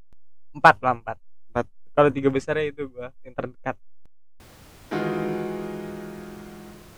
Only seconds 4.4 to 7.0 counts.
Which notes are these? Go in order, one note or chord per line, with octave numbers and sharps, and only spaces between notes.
D#3 E3 G#3 D#4 F4 F#4